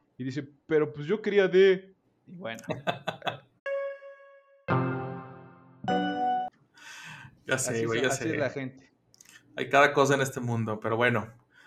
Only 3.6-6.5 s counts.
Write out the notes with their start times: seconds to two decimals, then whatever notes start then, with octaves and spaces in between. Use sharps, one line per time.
3.66 C#5
4.68 C3 F3 C5
5.88 F#3 B3 D4 F#5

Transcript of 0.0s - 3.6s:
Y dice, pero pues yo quería D. Y bueno,